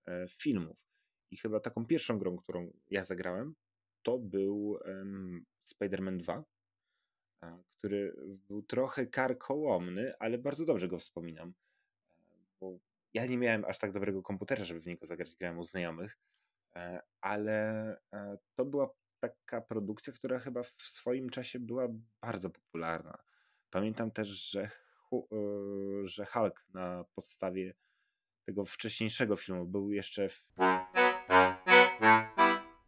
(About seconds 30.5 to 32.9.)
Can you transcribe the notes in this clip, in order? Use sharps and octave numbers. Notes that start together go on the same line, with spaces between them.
F#2
F#3 B3
F#2
F#3 B3
A2
G3 B3 E4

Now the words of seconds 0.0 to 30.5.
filmów. I chyba taką pierwszą grą, którą ja zagrałem, to był um, Spider-Man 2, który był trochę karkołomny, ale bardzo dobrze go wspominam. E, bo ja nie miałem aż tak dobrego komputera, żeby w niego zagrać, grałem u znajomych, e, ale e, to była taka produkcja, która chyba w swoim czasie była bardzo popularna. Pamiętam też, że, że Hulk na podstawie tego wcześniejszego filmu był jeszcze